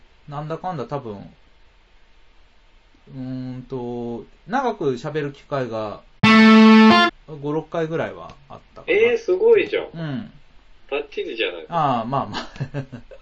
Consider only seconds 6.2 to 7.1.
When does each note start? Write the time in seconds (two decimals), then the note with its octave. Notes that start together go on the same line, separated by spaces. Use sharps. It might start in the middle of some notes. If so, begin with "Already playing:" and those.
6.24 A3
6.91 F4